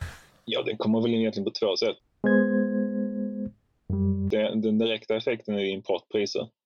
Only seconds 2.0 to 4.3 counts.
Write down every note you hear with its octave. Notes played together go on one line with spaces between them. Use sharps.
G#3 B3 C5 G#6
F#2 G3